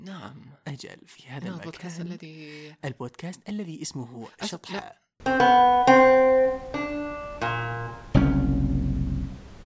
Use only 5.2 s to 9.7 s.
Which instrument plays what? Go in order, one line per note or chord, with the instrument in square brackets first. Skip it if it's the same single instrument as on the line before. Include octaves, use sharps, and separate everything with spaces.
[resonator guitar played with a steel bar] C4
B3
C4
D4
A#2
[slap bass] F#1 C2 F#2 C#4